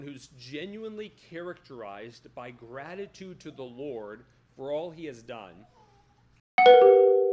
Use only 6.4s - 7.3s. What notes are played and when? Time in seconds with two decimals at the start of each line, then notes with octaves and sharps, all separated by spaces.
6.58 F#5
6.66 B4
6.74 A#4
6.81 G4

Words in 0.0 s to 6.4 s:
who's genuinely characterized by gratitude to the Lord for all He has done,